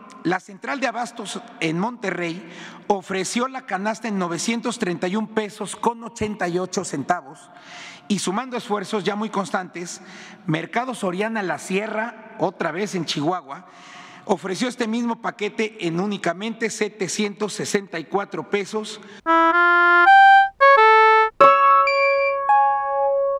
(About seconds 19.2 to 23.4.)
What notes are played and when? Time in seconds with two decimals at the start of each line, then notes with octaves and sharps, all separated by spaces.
19.27 E4
19.53 F4
20.06 G5
20.61 C#5
20.77 A4
21.41 C#5 C#6 E6
21.87 D7
22.49 G#5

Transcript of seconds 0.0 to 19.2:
la central de abastos en Monterrey ofreció la canasta en 931 pesos con 88 centavos y sumando esfuerzos ya muy constantes, Mercado Soriana La Sierra, otra vez en Chihuahua, ofreció este mismo paquete en únicamente 764 pesos